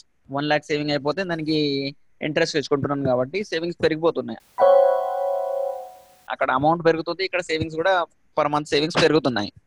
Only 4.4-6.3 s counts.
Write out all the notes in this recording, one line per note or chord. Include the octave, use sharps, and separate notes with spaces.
C5 C#5 E5 F#5 G5 B5